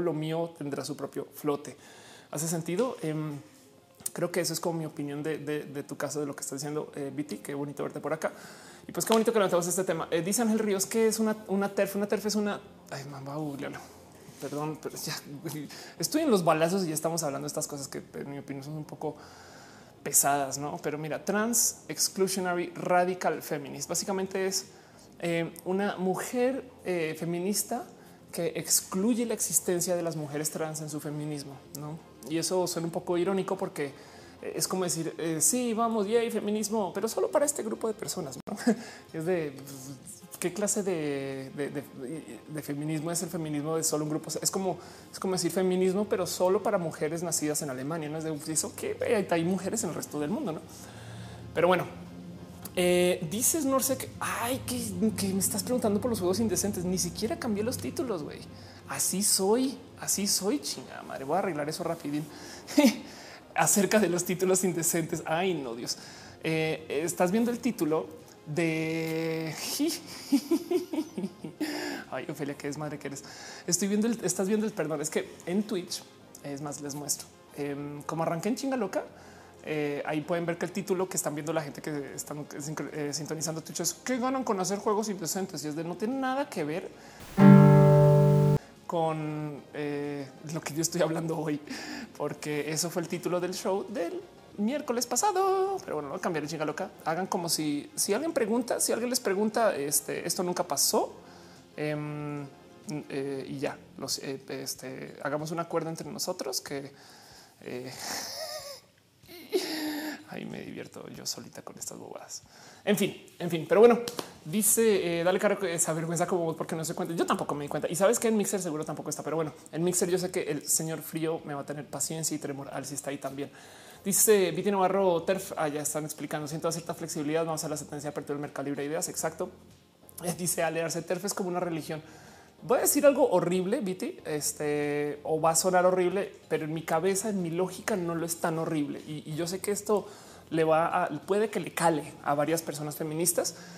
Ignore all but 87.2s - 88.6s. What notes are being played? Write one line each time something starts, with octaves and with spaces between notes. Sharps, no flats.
G2 D3 G3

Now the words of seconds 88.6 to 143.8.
con eh, lo que yo estoy hablando hoy, porque eso fue el título del show del miércoles pasado. Pero bueno, voy a cambiar el chinga loca. Hagan como si, si alguien pregunta, si alguien les pregunta, este, esto nunca pasó. Em, y ya los este, hagamos un acuerdo entre nosotros que ahí me divierto yo solita con estas bobadas. En fin, en fin, pero bueno, dice eh, dale caro esa vergüenza como vos porque no se cuenta. Yo tampoco me di cuenta y sabes que en Mixer seguro tampoco está, pero bueno, en Mixer yo sé que el señor frío me va a tener paciencia y tremor al si está ahí también. Dice Viti Navarro Terf. Ah, ya están explicando. Siento cierta flexibilidad. Vamos a la sentencia de apertura del mercado libre de ideas. Exacto. Eh, dice Alearse Terf es como una religión. Voy a decir algo horrible, Viti, este o va a sonar horrible, pero en mi cabeza, en mi lógica, no lo es tan horrible. Y, yo sé que esto le va a puede que le cale a varias personas feministas,